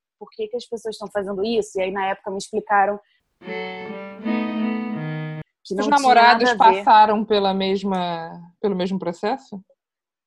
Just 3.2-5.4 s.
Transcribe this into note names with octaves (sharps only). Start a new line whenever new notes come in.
F#3 A4
G3
A3 B3 D#4
A3 B3
D#3